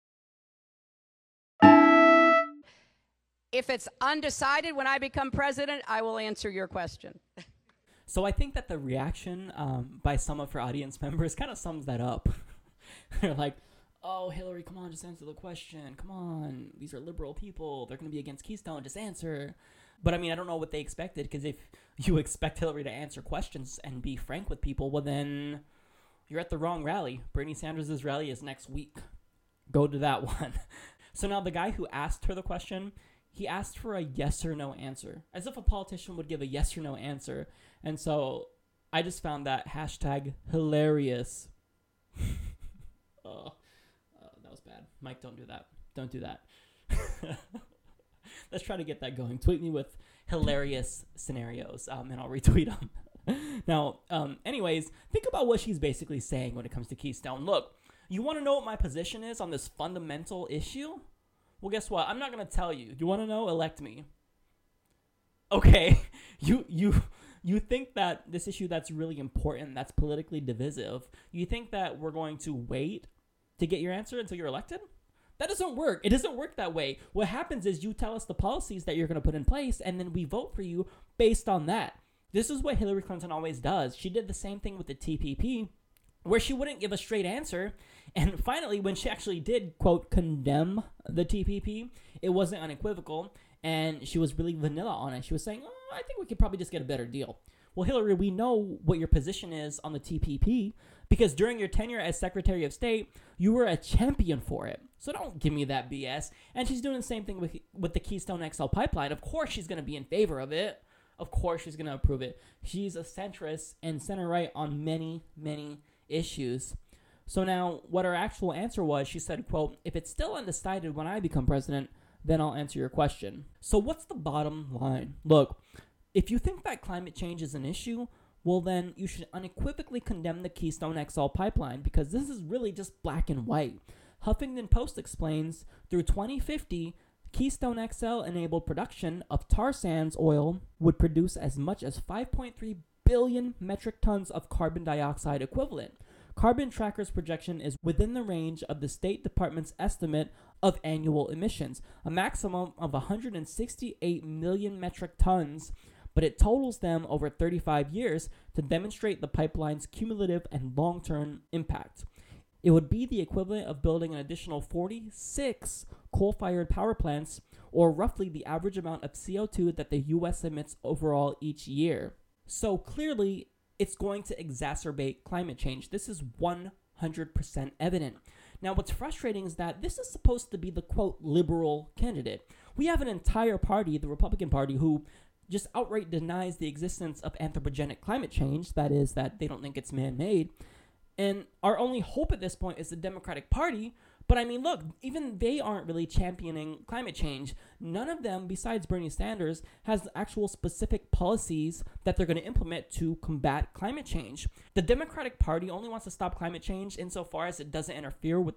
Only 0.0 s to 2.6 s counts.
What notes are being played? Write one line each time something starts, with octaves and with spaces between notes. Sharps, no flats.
C4 D4 E4 E5 A5